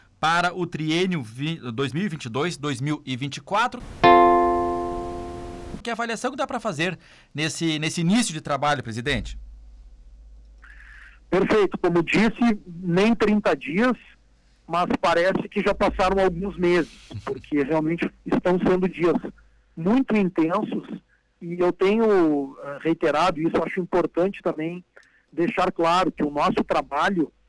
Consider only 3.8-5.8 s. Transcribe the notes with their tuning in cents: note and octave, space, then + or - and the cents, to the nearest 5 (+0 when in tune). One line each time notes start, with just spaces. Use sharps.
C4 -15 F4 +0 A4 +0